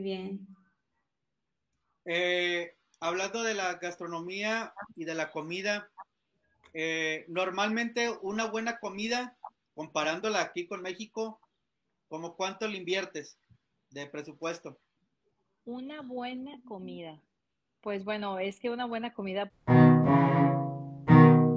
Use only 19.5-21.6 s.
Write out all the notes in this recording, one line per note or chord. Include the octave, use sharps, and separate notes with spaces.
B2 D#3
C#3 E3
B2 D#3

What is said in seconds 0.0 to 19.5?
bien. Eh, hablando de la gastronomía y de la comida, eh, normalmente una buena comida, comparándola aquí con México, ¿como cuánto le inviertes de presupuesto? Una buena comida. Pues bueno, es que una buena comida